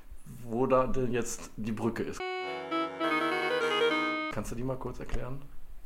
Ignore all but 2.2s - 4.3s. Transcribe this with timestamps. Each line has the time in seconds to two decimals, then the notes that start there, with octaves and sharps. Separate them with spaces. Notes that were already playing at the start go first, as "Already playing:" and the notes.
Already playing: F#4
2.42 F#2 E3
2.71 E4
3.00 E2 D#3 E4
3.10 D#4
3.21 E4
3.30 F#4
3.41 F#4
3.51 B4
3.60 E2 D#3 A#4
3.71 G#4
3.80 A#4
3.90 D#4